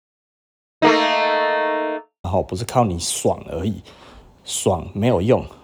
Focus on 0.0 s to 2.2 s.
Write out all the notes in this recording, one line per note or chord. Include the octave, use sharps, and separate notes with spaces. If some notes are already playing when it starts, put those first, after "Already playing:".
A3 A#3 D#4